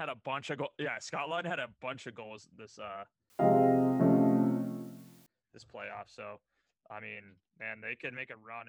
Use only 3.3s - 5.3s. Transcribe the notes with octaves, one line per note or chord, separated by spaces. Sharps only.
C3 F3 G#3 C4 D#5 F5
C3 F3 A3 C#4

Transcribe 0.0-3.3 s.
had a bunch of goals. Yeah, Scott Laughton had a bunch of goals this uh